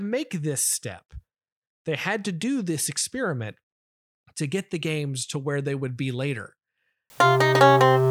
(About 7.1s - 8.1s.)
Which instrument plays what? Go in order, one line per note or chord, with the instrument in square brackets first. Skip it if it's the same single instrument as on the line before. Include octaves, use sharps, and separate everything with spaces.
[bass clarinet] C3 [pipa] F4
[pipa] D#4
D#4
C#4
C4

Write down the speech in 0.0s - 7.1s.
make this step. They had to do this experiment to get the games to where they would be later.